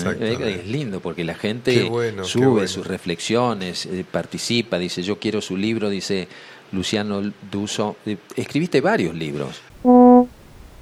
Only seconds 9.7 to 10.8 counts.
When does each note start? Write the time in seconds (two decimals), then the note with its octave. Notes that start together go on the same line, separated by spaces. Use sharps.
9.86 B3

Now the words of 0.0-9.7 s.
Es lindo porque la gente sube sus reflexiones, eh, participa, dice yo quiero su libro, dice Luciano Duso. Eh, escribiste varios libros.